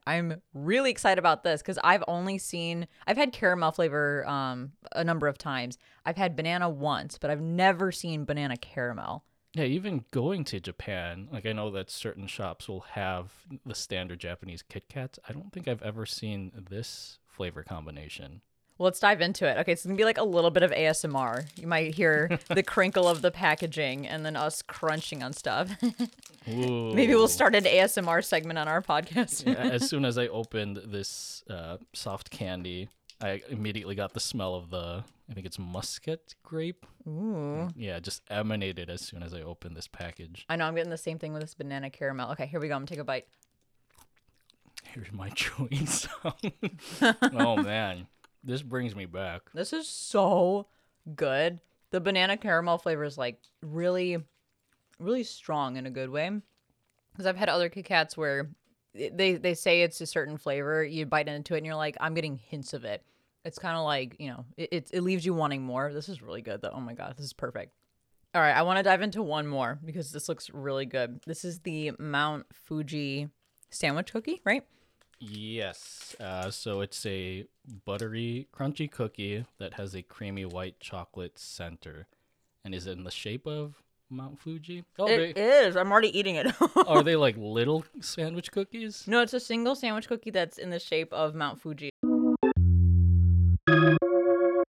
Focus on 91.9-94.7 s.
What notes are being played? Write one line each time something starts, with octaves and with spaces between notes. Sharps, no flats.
B3 D#4
C4 G4 A4 A5
F2
D#3 E4 F4 C#5 D#6 G#6
F4 C#5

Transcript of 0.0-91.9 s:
I'm really excited about this because I've only seen I've had caramel flavor um, a number of times. I've had banana once, but I've never seen banana caramel. Yeah, even going to Japan, like I know that certain shops will have the standard Japanese Kit Kats. I don't think I've ever seen this flavor combination. Well, let's dive into it. Okay, it's gonna be like a little bit of ASMR. You might hear the crinkle of the packaging and then us crunching on stuff. Maybe we'll start an ASMR segment on our podcast. Yeah, as soon as I opened this uh, soft candy, I immediately got the smell of the, I think it's muscat grape. Ooh. Yeah, just emanated as soon as I opened this package. I know I'm getting the same thing with this banana caramel. Okay, here we go. I'm gonna take a bite. Here's my chewing sound. oh man, this brings me back. This is so good. The banana caramel flavor is like really, really strong in a good way. Because I've had other Kit Kats where they they say it's a certain flavor. You bite into it and you're like, I'm getting hints of it. It's kind of like you know, it, it it leaves you wanting more. This is really good though. Oh my god, this is perfect. All right, I want to dive into one more because this looks really good. This is the Mount Fuji sandwich cookie, right? Yes. Uh, so it's a buttery, crunchy cookie that has a creamy white chocolate center, and is in the shape of Mount Fuji. Oh, It they, is. I'm already eating it. are they like little sandwich cookies? no, it's a single sandwich cookie that's in the shape of Mount Fuji.